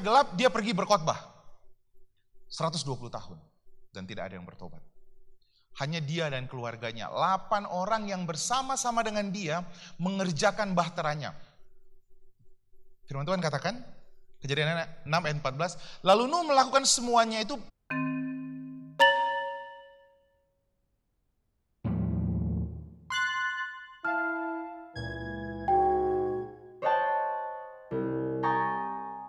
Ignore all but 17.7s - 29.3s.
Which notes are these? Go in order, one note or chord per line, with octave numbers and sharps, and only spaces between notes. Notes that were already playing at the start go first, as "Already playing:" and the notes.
D#3 C4 A6
C#5 A#5 A6 F#7
D#2 A2 F3 G3
C6 F#6 A6
E4 F5 A5 F6
C#2 A#2 E3 G#6
G#2 F#4 G5
C5 C#5 D#5 F#5 G5 A5
C2
G5 G#5 A#5 C#6 D#6 A6